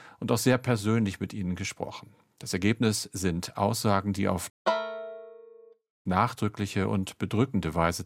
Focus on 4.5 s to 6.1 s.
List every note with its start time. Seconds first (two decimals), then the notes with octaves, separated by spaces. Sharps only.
4.66 A3 A#4 E5 B5